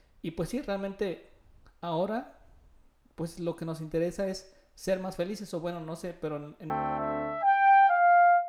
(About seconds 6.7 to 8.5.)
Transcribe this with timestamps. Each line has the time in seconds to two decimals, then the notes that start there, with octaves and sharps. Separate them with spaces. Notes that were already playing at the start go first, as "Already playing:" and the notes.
Already playing: D2 D3 A3 C4 G5
6.98 E5
7.43 G5
7.90 F5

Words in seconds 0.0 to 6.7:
y pues sí, realmente ahora pues lo que nos interesa es ser más felices o bueno, no sé, pero en,